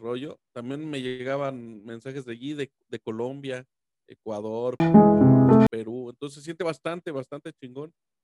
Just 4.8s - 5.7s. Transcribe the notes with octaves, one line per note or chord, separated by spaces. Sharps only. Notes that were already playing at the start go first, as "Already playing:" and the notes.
Already playing: E3
G#3
C3
A3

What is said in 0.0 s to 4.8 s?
rollo. También me llegaban mensajes de allí, de, de Colombia, Ecuador,